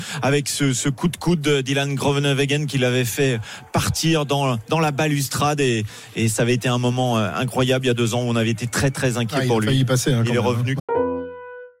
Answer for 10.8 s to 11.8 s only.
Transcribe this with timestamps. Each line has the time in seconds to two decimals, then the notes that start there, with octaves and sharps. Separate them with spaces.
10.89 A#4
10.95 F2 B4